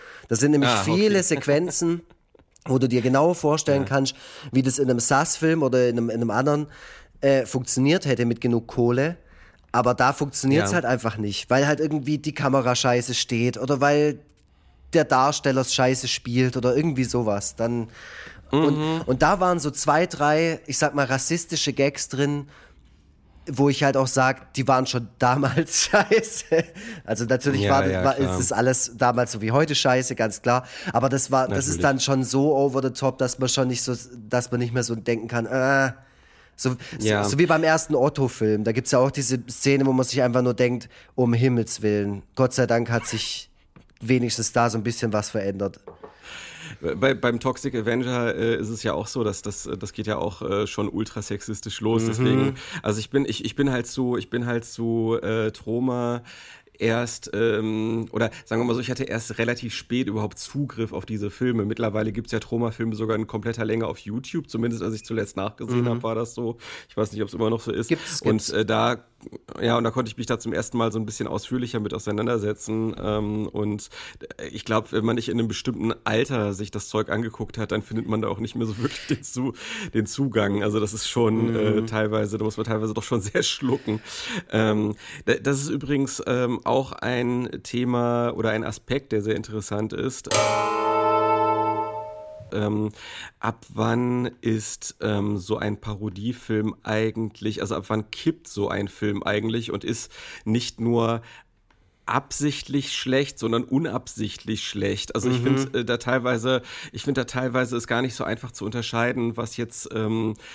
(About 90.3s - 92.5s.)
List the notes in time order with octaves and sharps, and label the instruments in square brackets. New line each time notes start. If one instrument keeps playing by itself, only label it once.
[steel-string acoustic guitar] A2 G#3 [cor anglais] A4 [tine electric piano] C#5 D#5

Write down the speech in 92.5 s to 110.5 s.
Ähm, ab wann ist ähm, so ein Parodiefilm eigentlich, also ab wann kippt so ein Film eigentlich und ist nicht nur absichtlich schlecht, sondern unabsichtlich schlecht. Also ich finde äh, da teilweise, ich finde da teilweise ist gar nicht so einfach zu unterscheiden, was jetzt ähm,